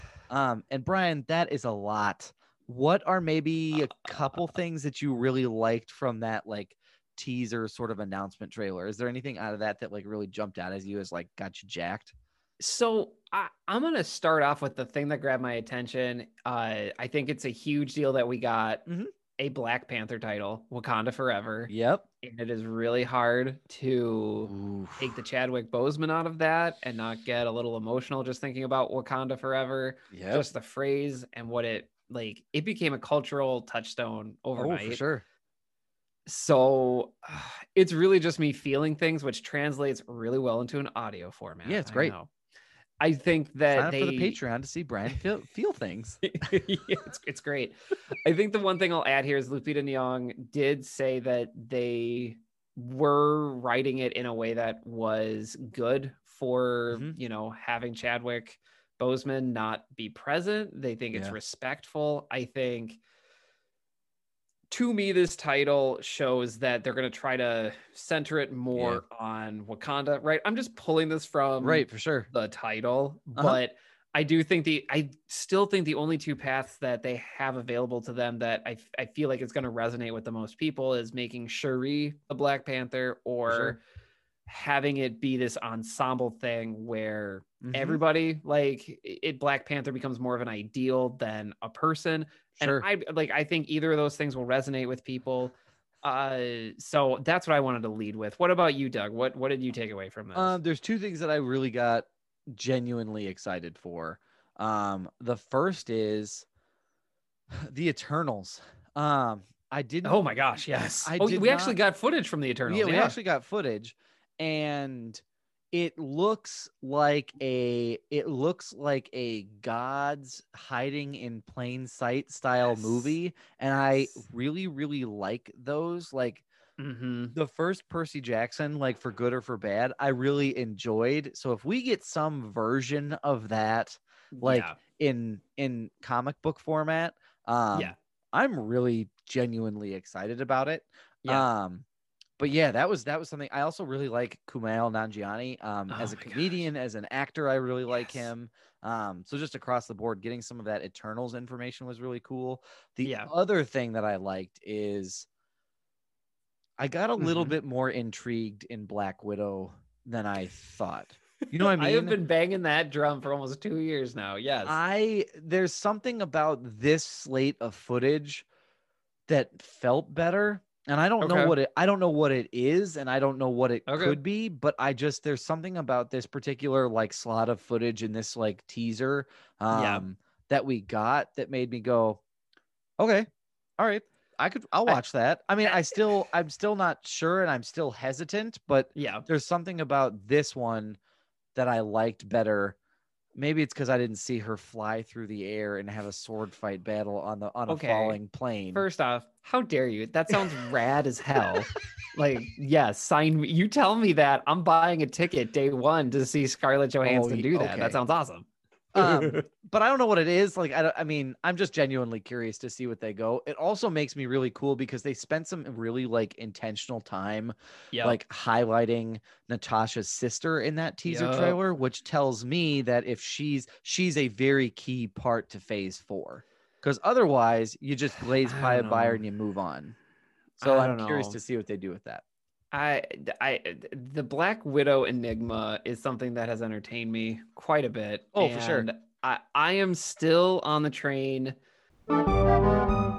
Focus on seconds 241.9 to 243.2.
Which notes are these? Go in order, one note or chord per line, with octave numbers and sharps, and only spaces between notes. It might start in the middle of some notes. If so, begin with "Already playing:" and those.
E3 A3 D4 A4
A#1 G2 D#3 G3 D6
A#3 G4
G#3 B3
G#2 A3 D#6